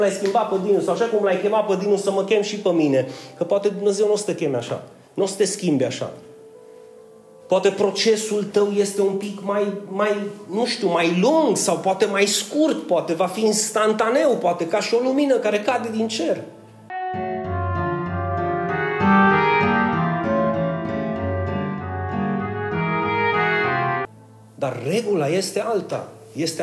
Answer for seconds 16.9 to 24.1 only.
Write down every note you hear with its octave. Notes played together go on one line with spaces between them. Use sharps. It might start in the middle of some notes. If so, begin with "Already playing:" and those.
Already playing: F#4
F#3 A3
F#2 F4
D3 F3
F#2 F4 G4
D3 F3
D#3 F#4 G#4
G3 A#3 G4 A4
D#3 G#4 A#4
G3 A#3 G4 A4
E3 F4 G4
A3 C#4 F4
E3 F4 G4
A3 C#4
F#2
D3 G3 A#3
F#2 F#4 G#4
D3 G3 A#3
G#2 F#4 G#4
E3 G#3 G#4 A#4
G#2 G#4 A#4
E3 G#3 F#4 G#4
C3 F4 G4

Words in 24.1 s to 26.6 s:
Dar regula este alta. Este